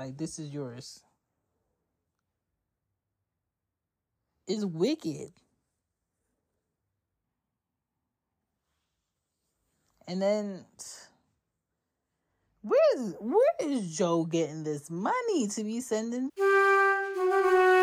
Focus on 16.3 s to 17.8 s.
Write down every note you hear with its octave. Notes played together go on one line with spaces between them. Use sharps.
G4
F#4
G4
F#4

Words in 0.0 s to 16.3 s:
like this is yours. Is wicked. And then where's where is Joe getting this money to be sending